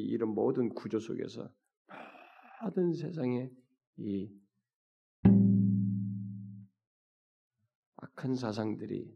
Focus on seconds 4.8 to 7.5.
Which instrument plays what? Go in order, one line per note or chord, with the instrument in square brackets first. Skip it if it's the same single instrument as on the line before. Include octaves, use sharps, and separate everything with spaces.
[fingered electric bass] A2 F3 G3 C4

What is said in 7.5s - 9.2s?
악한 사상들이